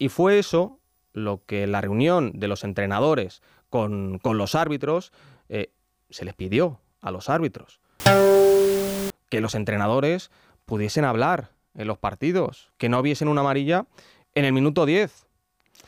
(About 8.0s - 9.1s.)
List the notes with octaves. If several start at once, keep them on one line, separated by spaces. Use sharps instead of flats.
G3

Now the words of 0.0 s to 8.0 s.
Y fue eso lo que la reunión de los entrenadores con, los árbitros eh, se les pidió a los árbitros.